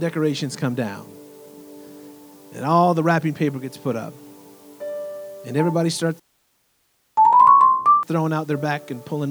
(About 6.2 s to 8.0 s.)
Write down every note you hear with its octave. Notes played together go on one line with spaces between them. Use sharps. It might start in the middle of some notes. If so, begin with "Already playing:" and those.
A5
A#5
B5
C6
C#6
C6
D6